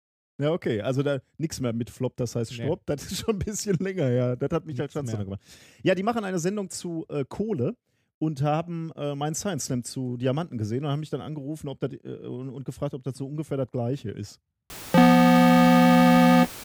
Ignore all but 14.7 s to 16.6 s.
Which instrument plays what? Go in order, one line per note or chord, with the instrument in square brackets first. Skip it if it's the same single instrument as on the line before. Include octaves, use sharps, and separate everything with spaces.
[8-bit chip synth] F3 B3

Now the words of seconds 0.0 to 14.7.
Ja, okay. Also da nichts mehr mit Flop, das heißt Nee. Stopp. Das ist schon ein bisschen länger her. Das hat mich als Nichts Schanze gemacht. Ja, die machen eine Sendung zu äh, Kohle und haben äh, meinen Science Slam zu Diamanten gesehen und haben mich dann angerufen ob das, äh, und, und gefragt, ob das so ungefähr das gleiche ist.